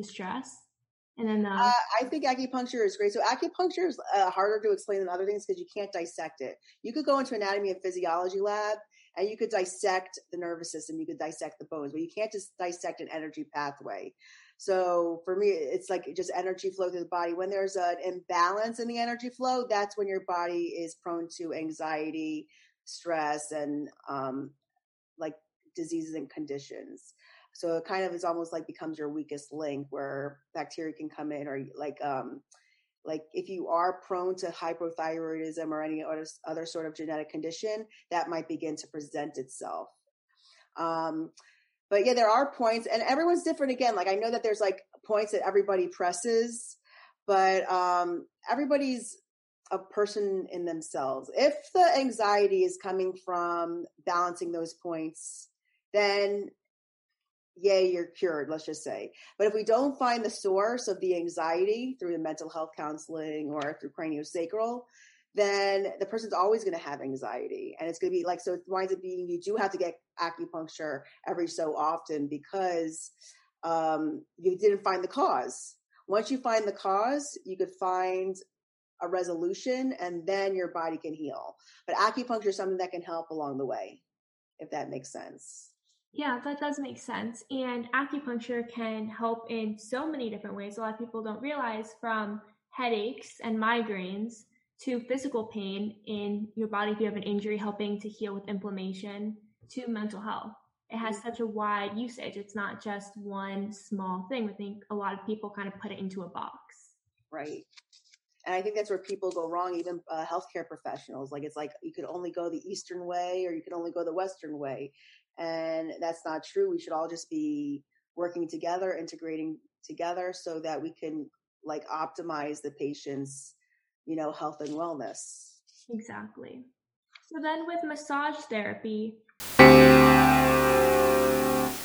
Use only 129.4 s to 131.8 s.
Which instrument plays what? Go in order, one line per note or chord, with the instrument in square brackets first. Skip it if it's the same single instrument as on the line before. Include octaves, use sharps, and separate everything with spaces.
[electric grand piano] D2 C4 G4 C5 B6 C#7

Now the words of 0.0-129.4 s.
the stress. And then the- uh, I think acupuncture is great. So acupuncture is uh, harder to explain than other things because you can't dissect it. You could go into anatomy and physiology lab and you could dissect the nervous system, you could dissect the bones, but you can't just dissect an energy pathway. So for me, it's like just energy flow through the body. When there's an imbalance in the energy flow, that's when your body is prone to anxiety, stress and um, like diseases and conditions. So it kind of is almost like becomes your weakest link where bacteria can come in or like um like if you are prone to hypothyroidism or any other, other sort of genetic condition, that might begin to present itself. Um, but yeah, there are points, and everyone's different. Again, like I know that there's like points that everybody presses, but um, everybody's a person in themselves. If the anxiety is coming from balancing those points, then yay, you're cured, let's just say. But if we don't find the source of the anxiety through the mental health counseling or through craniosacral, then the person's always going to have anxiety. And it's going to be like, so it winds up being you do have to get acupuncture every so often because um, you didn't find the cause. Once you find the cause, you could find a resolution and then your body can heal. But acupuncture is something that can help along the way, if that makes sense. Yeah, that does make sense. And acupuncture can help in so many different ways. A lot of people don't realize from headaches and migraines to physical pain in your body if you have an injury, helping to heal with inflammation to mental health. It has mm-hmm. such a wide usage. It's not just one small thing. I think a lot of people kind of put it into a box. Right. And I think that's where people go wrong, even uh, healthcare professionals. Like it's like you could only go the Eastern way or you could only go the Western way. And that's not true. We should all just be working together, integrating together so that we can like optimize the patient's, you know, health and wellness. Exactly. So then with massage therapy,